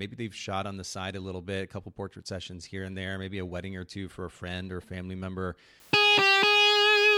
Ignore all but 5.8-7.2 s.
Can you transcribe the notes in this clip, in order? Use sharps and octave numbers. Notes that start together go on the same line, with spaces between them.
G#4
G4
G#4